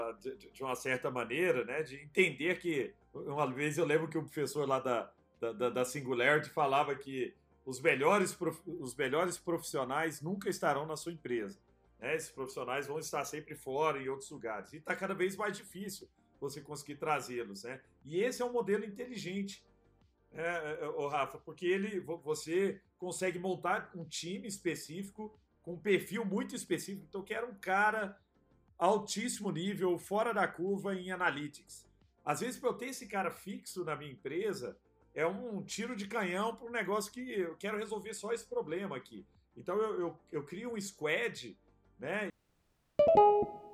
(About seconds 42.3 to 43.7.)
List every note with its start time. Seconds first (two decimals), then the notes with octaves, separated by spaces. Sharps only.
42.99 D5
43.08 E5
43.17 G#4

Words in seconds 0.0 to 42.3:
de, de, uma certa maneira, né, de entender que uma vez eu lembro que o professor lá da, da, da Singularity falava que os melhores, os melhores profissionais nunca estarão na sua empresa. Né? Esses profissionais vão estar sempre fora, em outros lugares. E está cada vez mais difícil você conseguir trazê-los. Né? E esse é um modelo inteligente é, é, o Rafa, porque ele, você consegue montar um time específico com um perfil muito específico. Então, eu quero um cara altíssimo nível, fora da curva em analytics. Às vezes, para eu ter esse cara fixo na minha empresa, é um tiro de canhão para um negócio que eu quero resolver só esse problema aqui. Então, eu, eu, eu crio um squad, né?